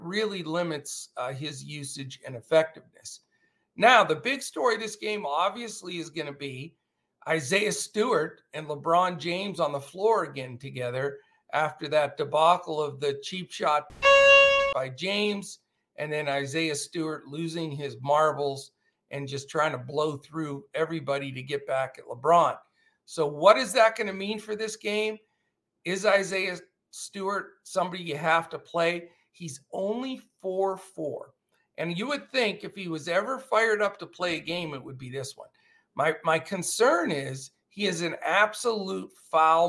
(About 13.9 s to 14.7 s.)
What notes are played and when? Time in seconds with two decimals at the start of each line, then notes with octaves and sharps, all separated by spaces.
14.03 C#5